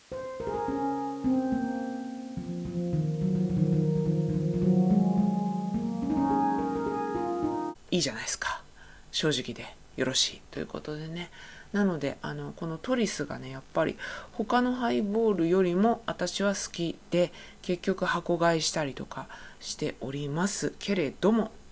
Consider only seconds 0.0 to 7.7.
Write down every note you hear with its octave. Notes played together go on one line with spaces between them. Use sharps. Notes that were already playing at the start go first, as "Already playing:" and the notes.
C5
A#4
G#4
A#4
C#4
C4
A#3
F3
F3
D#3
F#3
F3
F3
D#3
D#3
F3
D#3
D#3
F3
F3
F#3
G#3
G#3
A#3
C#4
D#4
C#4
G#4
A#4
A#4
G#4
F4
D#4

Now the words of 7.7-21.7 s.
いいじゃないですか。正直でよろしいということでね。なので、あの、このトリスがね、やっぱり他のハイボールよりも私は好きで、結局箱買いしたりとかしておりますけれども、